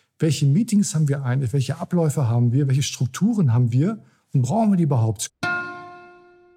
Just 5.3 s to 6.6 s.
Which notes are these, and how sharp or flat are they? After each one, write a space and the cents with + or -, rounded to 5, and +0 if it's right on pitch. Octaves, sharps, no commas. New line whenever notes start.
F4 +25 A5 -15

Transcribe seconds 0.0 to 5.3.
welche Meetings haben wir eigentlich, welche Abläufe haben wir, welche Strukturen haben wir und brauchen wir die überhaupt?